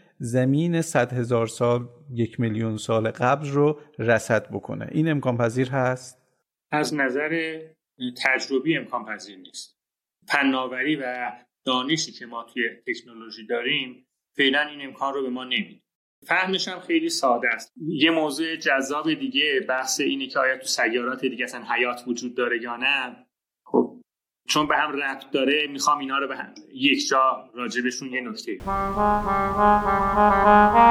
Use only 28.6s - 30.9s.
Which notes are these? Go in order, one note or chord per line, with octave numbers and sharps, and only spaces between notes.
G3
G#3
G3
G#3
G3
G3
G#3
G3
G#3
A#3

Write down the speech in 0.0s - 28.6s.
زمین 100 هزار سال یک میلیون سال قبل رو رصد بکنه. این امکان پذیر هست؟ از نظر تجربی امکان پذیر نیست. پناوری و دانشی که ما توی تکنولوژی داریم فعلا این امکان رو به ما نمیده. فهمش هم خیلی ساده است. یه موضوع جذاب دیگه بحث اینه که آیا تو سیارات دیگه اصلا حیات وجود داره یا نه؟ خب چون به هم ربط داره می‌خوام اینا رو به هم یک جا راجبشون یه نکته